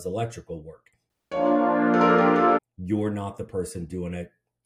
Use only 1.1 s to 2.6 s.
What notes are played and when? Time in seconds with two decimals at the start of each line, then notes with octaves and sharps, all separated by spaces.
1.31 F3 A#3 D4 F4 C#5
1.94 A4
2.01 A#4
2.18 G4
2.36 A4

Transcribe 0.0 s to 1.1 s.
electrical work.